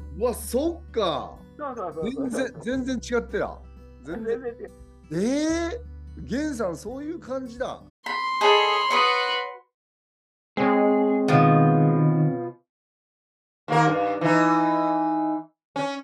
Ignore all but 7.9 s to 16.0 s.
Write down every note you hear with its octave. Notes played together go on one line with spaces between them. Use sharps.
B5 C6
G#4 A4 C#5 D#5 B5
F#4 B4 C#5 B5 D#6
G#3 C4 G#4 C#5
B2 D#3 F3
D#2 A#3 A#4
G2
E3 D#4
C#4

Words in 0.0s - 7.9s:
うわ、そっか。そうそうそう。全然、全然違ってた。全然。全然違う。ええー、ゲンさん、そういう感じだ。